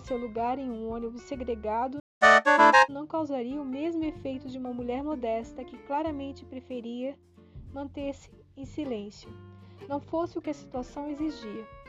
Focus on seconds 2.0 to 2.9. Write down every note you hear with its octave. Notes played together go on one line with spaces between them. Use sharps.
A3 D5 D#5 F#5
D4 C#5
A3 D4 E4
C5 G#5 A#5